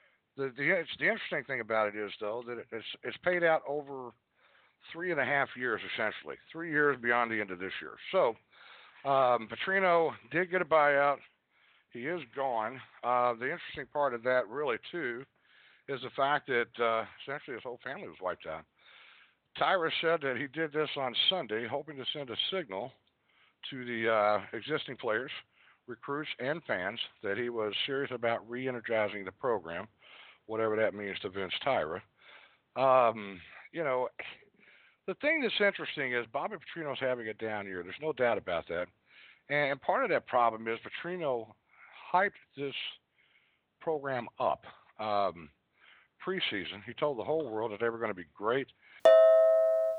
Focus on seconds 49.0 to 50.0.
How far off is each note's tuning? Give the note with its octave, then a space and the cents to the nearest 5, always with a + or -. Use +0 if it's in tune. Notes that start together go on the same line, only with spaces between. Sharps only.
C5 +40 E5 -35